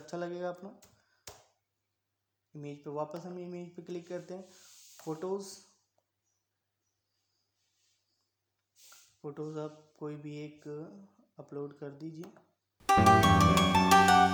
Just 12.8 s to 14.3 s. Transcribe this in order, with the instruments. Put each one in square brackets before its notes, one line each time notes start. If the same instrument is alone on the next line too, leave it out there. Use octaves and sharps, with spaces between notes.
[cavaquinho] G4
[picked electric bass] F#2 A2
[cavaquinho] G4
[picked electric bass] E2 G2 [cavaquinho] C#6
[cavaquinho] D5
[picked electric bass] F#2
[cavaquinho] C#6
[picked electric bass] F#2 [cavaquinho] A5
[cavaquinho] G4
F#5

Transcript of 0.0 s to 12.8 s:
अच्छा लगेगा अपना। इमेज पे वापस हम इमेज पे क्लिक करते हैं। फ़ोटोज़, फ़ोटोज़ आप कोई भी एक अपलोड कर दीजिए।